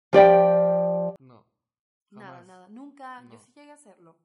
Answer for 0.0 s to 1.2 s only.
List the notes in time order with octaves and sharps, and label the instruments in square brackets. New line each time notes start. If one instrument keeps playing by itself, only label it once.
[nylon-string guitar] F3 G4 D5 G5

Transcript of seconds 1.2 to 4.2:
no. Nada, jamás. nada. Nunca. No. Yo sí llegué a hacerlo.